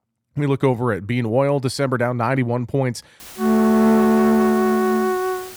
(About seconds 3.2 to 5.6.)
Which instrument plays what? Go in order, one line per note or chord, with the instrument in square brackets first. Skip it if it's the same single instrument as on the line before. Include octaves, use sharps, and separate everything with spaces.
[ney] A3 [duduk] F#4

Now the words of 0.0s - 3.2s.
We look over at bean oil. December down 91 points,